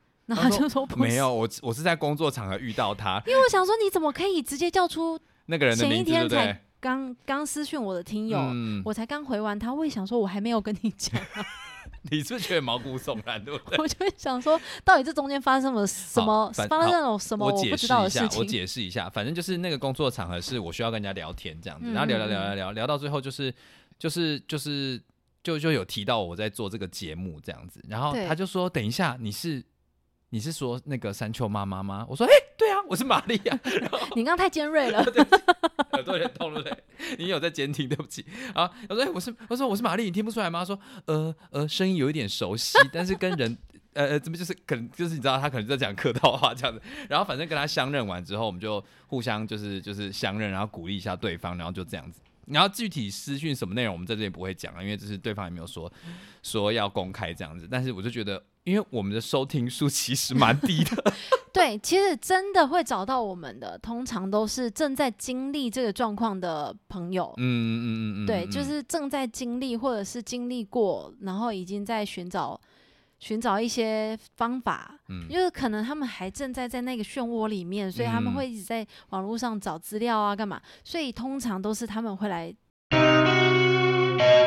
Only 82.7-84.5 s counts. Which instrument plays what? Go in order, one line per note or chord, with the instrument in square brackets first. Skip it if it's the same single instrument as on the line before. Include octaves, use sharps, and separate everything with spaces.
[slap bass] C3 [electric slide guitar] D#4
[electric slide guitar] F#4
F#4 D#5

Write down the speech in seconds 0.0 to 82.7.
然后他他就说没有，我我是在工作场合遇到他因为我想说你怎么可以直接叫出那个人的名字，对不对？刚刚私讯我的听友，嗯，我才刚回完他，我也想说我还没有跟你讲，你是不是觉得毛骨悚然，对不对？我就会想说到底这中间发生了什么，反发生了什么我不知释一下，道的事情。我解释一下，反正就是那个工作场合是我需要跟人家聊天这样子，嗯然后聊聊嗯聊聊聊聊到最后就是就是就是就就有提到我在做这个节目这样子，然后对。他就说等一下你是你是说那个山丘妈妈吗？我说哎、对啊，我是玛丽亚，你刚刚太尖锐了。耳朵有点痛，对不对？你有在监听，对不起啊。我说、哎我是，我说我是玛丽，你听不出来吗？说呃呃，声音有一点熟悉，但是跟人。呃呃，怎么就是可能就是你知道他可能在讲客套话这样子，然后反正跟他相认完之后，我们就互相就是就是相认，然后鼓励一下对方，然后就这样子。然后具体私讯什么内容，我们在这里不会讲啊，因为这是对方也没有说说要公开这样子。但是我就觉得，因为我们的收听数其实蛮低的，对，其实真的会找到我们的，通常都是正在经历这个状况的朋友。嗯嗯嗯嗯，对，嗯就是正在经历或者是经历过，然后已经在寻找寻找一些方法，嗯因为可能他们还正在在那个漩涡里面，所以他们嗯会一直在网络上找资料啊，干嘛？所以通常都是他们会来